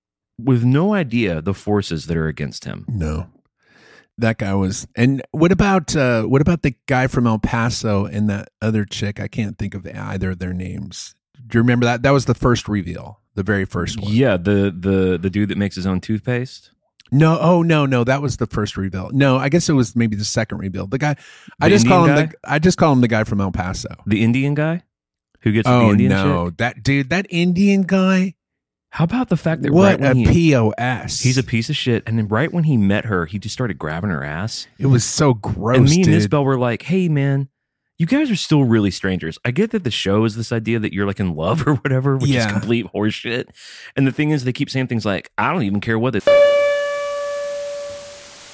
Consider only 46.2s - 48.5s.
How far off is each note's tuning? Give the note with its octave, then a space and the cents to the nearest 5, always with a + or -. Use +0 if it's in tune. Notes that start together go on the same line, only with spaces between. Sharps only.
D5 -40